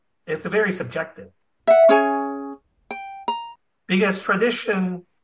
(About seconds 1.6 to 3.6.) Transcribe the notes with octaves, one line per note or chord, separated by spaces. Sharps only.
E5 F#5
C#4 G#4 C#5 G#5
G5
A#5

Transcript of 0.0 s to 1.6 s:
it's very subjective